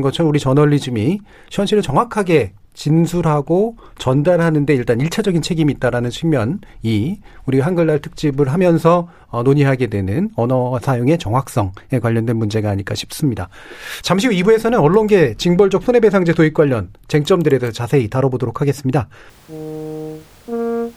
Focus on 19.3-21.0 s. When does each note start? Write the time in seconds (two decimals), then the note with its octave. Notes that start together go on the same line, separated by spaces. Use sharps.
19.50 D#3
20.49 A#3